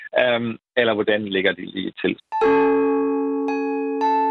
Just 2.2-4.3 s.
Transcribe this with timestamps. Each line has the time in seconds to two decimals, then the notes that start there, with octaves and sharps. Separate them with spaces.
2.32 A5
2.41 C#4 F#4 A4 G#5
3.48 G#5
4.01 A5